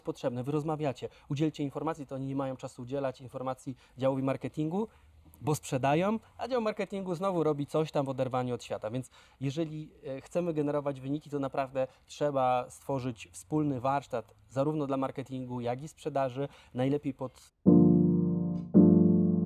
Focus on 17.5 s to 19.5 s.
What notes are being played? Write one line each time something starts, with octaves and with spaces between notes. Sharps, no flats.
G2 D3 F3 A#3
G2 F3 A3 D4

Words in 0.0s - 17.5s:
potrzebne, wy rozmawiacie, udzielcie informacji, to oni nie mają czasu udzielać informacji działowi marketingu, bo sprzedają, a dział marketingu znowu robi coś tam w oderwaniu od świata. Więc jeżeli e, chcemy generować wyniki, to naprawdę trzeba stworzyć wspólny warsztat zarówno dla marketingu, jak i sprzedaży, najlepiej pod